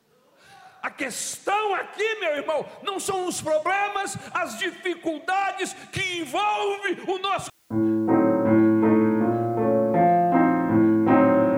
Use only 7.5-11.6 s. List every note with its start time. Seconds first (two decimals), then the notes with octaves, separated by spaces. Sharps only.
7.70 A2
8.08 F#3 A3 C4 D#4
8.45 A2
8.82 A3 D#4
9.20 A#2
9.57 A3 C#4
9.94 F3
10.32 C4 D#4
10.69 A2
11.06 F#3 C4 D#4